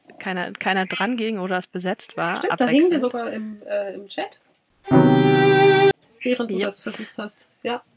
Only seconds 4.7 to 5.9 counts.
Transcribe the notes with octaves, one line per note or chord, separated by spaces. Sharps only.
C3 D#3 F#3 B3 G4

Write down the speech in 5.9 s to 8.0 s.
während du ja. das versucht hast. Ja.